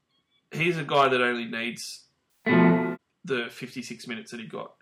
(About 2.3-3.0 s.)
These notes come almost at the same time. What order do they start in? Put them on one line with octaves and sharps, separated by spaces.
A3 B2 F3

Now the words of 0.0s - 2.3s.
he's a guy that only needs